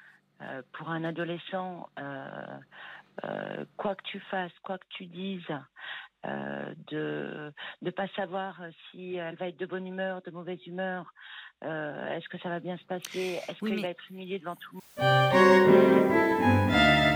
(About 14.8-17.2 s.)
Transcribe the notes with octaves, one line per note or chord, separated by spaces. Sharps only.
C3 D5 G5
G3 C4 F#4 C#5 A#5 C6
B2 D#3 G3 A3 C4
E4 A4
G2 B3 C4 G#5
D2 D#4 E5 F5 A6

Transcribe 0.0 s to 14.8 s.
pour un adolescent, quoi que tu fasses, quoi que tu dises, de ne pas savoir si elle va être de bonne humeur, de mauvaise humeur, est-ce que ça va bien se passer Est-ce qu'il va être humilié devant tout le